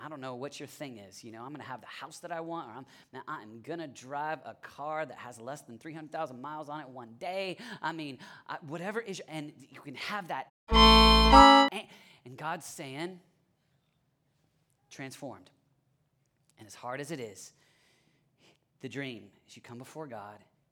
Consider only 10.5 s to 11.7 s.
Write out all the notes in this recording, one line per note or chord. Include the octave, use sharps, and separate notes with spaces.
A1 A3 C6
C#4 A#5 B5 D6 E6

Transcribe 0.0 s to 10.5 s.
I don't know what your thing is. You know, I'm going to have the house that I want, or I'm, man, I'm going to drive a car that has less than 300,000 miles on it one day. I mean, I, whatever is, and you can have that.